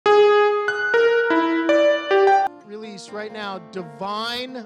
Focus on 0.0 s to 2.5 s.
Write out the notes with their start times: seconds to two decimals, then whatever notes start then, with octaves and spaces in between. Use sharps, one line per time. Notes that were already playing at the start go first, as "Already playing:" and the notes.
0.06 G#4
0.68 F#6
0.94 A#4
1.30 E4
1.69 D5
2.11 G4
2.27 G5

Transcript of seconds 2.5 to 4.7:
release right now divine